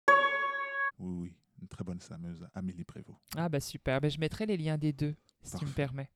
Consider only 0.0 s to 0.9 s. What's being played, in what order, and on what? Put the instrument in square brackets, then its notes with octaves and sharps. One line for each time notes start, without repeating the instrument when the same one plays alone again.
[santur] C#5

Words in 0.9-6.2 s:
Oui, oui, oui. Une très bonne slameuse, Amélie Prévost. Ah, bah super. Ben, je mettrai les liens des deux, si tu me permets.